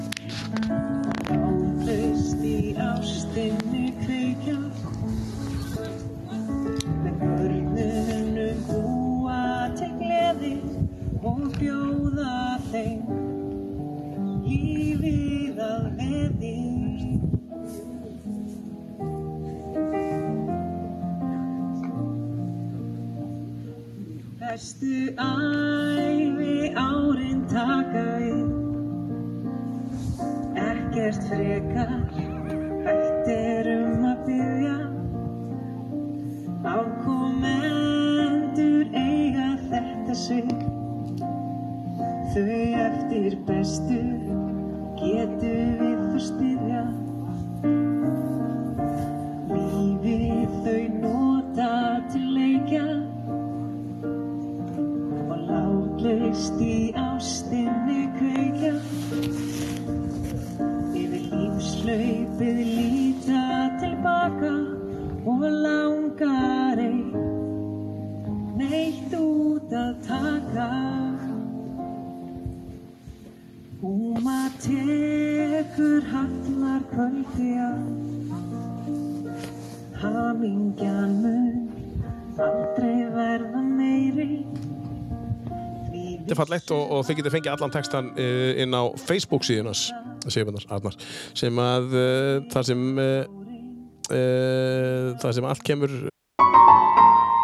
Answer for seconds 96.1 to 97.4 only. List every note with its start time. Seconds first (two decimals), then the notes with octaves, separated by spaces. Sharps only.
96.39 B5 C#6
96.54 A#5 C6
96.68 A5 B5
96.97 A#5 C6